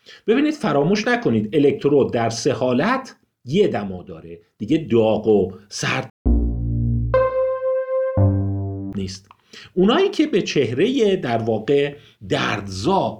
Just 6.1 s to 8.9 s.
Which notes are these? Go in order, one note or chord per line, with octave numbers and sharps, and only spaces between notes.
A#1
C5
G2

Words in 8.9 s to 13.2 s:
نیست. اونایی که به چهره در واقع دردزا